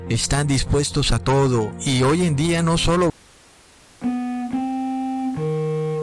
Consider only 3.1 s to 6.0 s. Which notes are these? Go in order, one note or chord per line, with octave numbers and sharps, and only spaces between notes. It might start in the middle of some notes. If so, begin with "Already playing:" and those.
B3
C4
D#3